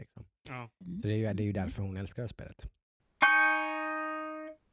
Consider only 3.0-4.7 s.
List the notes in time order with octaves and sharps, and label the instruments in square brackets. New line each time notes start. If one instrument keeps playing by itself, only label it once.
[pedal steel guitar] D#4 G#5 C#6 G6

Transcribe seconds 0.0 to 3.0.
Liksom. Ja. Så det är, ju, det är ju därför hon älskar det här spelet.